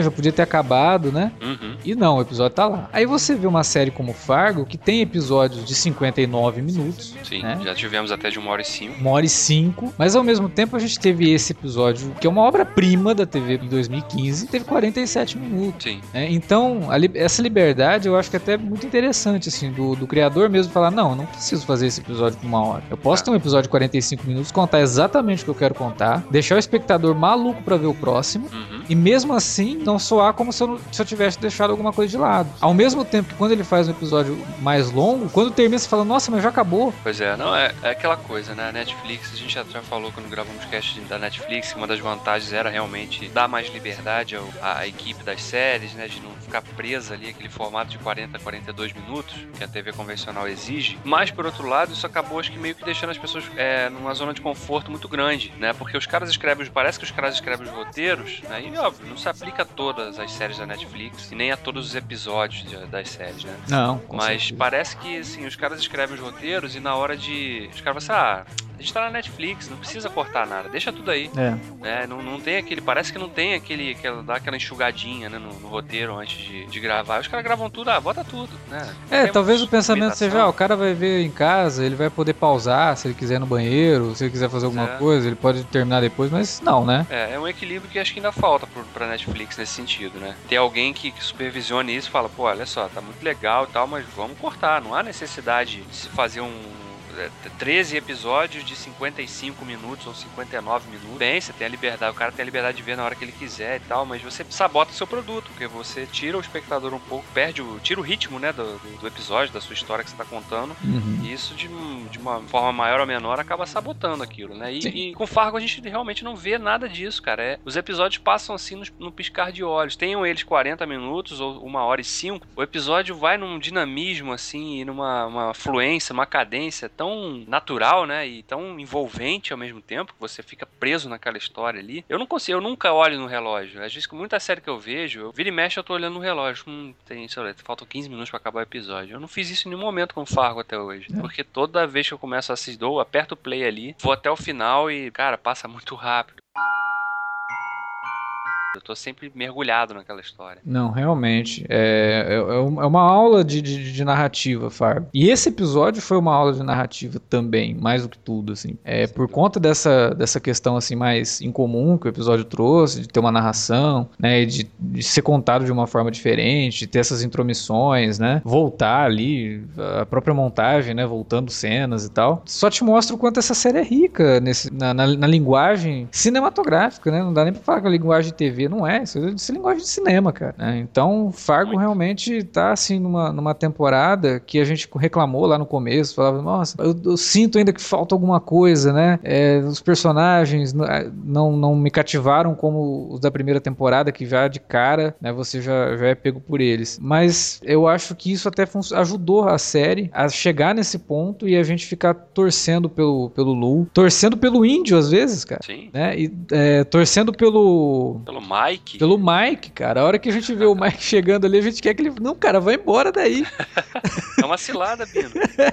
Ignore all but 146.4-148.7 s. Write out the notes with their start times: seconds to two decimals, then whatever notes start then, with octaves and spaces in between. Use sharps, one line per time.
146.56 G#5 B5 D6 F6 F#6
147.49 A#5 B5 C7 C#7
148.03 A#5 C6 D6 F#6 D7
148.45 B5 F6 G6 B6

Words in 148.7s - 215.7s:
Eu tô sempre mergulhado naquela história. Não, realmente. É, é, é é uma aula de, de, de narrativa, Fargo. E esse episódio foi uma aula de narrativa também, mais do que tudo, assim. É, por conta dessa, dessa questão, assim, mais incomum que o episódio trouxe, de ter uma narração, né, de, de ser contado de uma forma diferente, de ter essas intromissões, né, voltar ali, a própria montagem, né, voltando cenas e tal, só te mostra o quanto essa série é rica nesse, na, na, na linguagem cinematográfica, né, não dá nem pra falar que a linguagem de TV não é, isso é isso é linguagem de cinema, cara. né? Então, Fargo Muito. realmente tá, assim, numa, numa temporada que a gente reclamou lá no começo, falava, nossa, eu, eu sinto ainda que falta alguma coisa, né, é, os personagens ah, não, não me cativaram como os da primeira temporada, que já de cara, né, você já, já é pego por eles. Mas eu acho que isso até ajudou a série a chegar nesse ponto e a gente ficar torcendo pelo, pelo Lu, torcendo pelo índio às vezes, cara. Sim. Né? E é, torcendo pelo. Pelo Mike. Pelo Mike, cara. A hora que a gente vê o Mike chegando ali, a gente quer que ele. Não, cara, vai embora daí. É uma cilada, Bino.